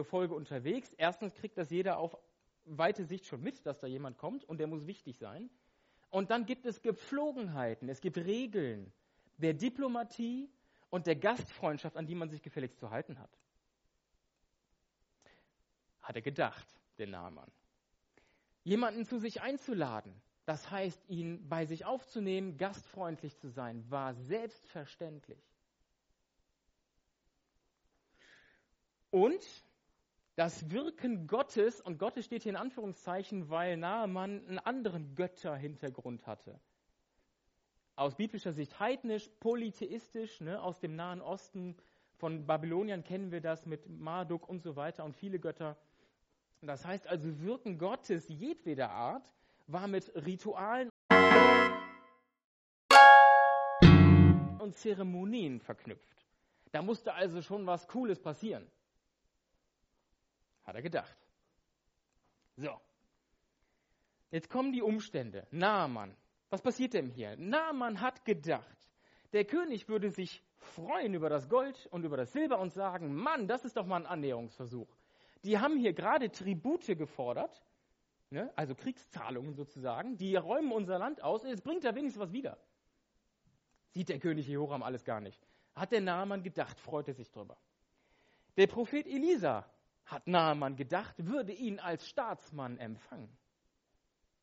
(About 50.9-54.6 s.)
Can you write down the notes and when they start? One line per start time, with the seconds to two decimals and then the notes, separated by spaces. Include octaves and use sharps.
51.11 F#2 E5 C6
51.31 F#2 B3
52.91 C#5 F5 G#5
53.82 F#2 D3 F3